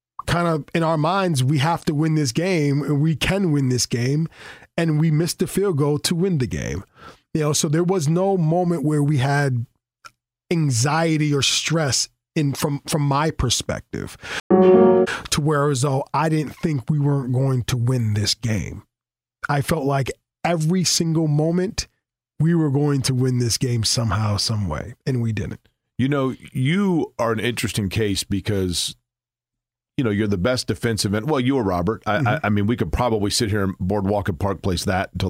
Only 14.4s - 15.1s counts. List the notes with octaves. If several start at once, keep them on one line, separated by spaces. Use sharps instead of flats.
F#3
A#3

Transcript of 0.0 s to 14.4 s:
kind of in our minds we have to win this game and we can win this game and we missed the field goal to win the game you know so there was no moment where we had anxiety or stress in from from my perspective